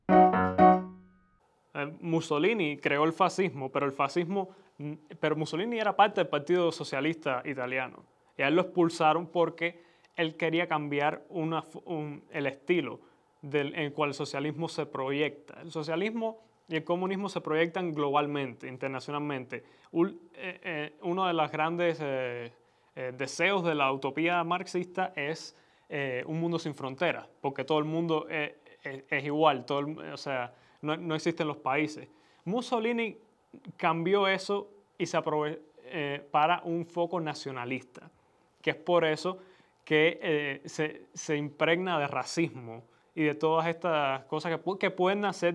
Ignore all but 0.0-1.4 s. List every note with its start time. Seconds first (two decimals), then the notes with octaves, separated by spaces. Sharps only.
0.09 F#3 D#4 F#4
0.33 F#2
0.58 F#3 D#4 F#4